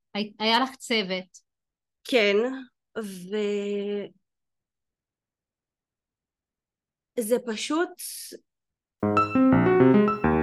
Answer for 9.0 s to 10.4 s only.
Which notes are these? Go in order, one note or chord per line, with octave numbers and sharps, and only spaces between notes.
G#2
E6
C4
A#1
F#4
C3
G#3
E6
D#2